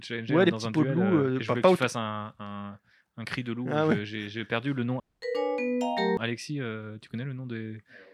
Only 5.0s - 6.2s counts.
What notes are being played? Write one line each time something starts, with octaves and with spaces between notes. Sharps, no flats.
A#4 B4
D4 B4 C#5 G#5
B3 B4
D#5 F5 G5 A#5
F#3 A3 G4 A#4 A#5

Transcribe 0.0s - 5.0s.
te challenger Ouais, dans petits un pots de duel. loup, euh, euh, et je voulais pas que tu fasses un, un, un cri de loup. Ah ouais. J'ai perdu le nom.